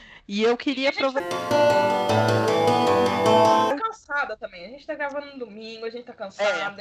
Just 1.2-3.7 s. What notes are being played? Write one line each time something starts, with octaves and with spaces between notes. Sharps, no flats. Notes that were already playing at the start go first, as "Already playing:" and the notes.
Already playing: F3
F2
D4
G3
B3
A2
G2
E3
B3
G2
E3
A3
C4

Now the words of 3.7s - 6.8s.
A gente tá cansada também. A gente tá gravando no domingo, a gente tá cansada.